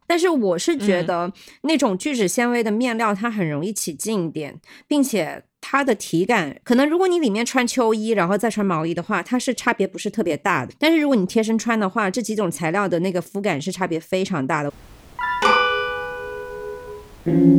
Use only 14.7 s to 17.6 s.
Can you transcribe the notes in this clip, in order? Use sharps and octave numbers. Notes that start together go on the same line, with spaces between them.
B5 F6 A6
G#4 B4 D6
E3 F3 C#4